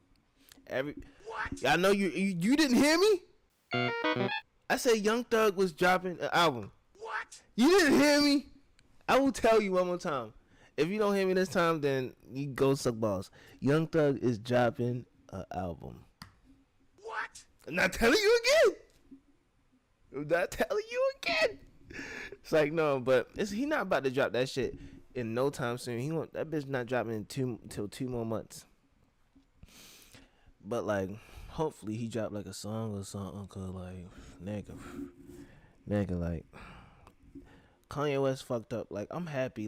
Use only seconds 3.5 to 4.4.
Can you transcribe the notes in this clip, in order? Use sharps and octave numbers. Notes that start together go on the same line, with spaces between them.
B2 F5 C#7
A#4
D#4 B4 C#6
B2 G3
G#5 A5